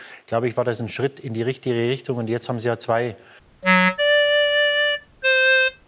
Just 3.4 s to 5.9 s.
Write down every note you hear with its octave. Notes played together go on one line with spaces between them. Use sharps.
F#3
D5
C5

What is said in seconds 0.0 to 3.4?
glaube ich, war das ein Schritt in die richtige Richtung. Und jetzt haben sie ja zwei